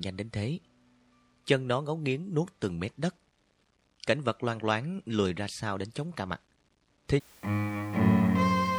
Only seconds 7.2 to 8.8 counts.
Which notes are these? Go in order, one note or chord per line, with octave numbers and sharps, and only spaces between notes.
G#2
F#2 A2
C5